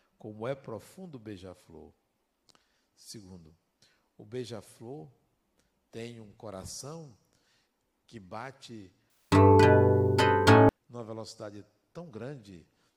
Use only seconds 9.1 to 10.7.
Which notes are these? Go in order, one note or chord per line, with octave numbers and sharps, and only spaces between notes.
G2 A3
B2 B4
A4 B4 C5 D#5 B5
A2 C#4 D#4 A4 F#5 G#5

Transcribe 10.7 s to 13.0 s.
numa velocidade tão grande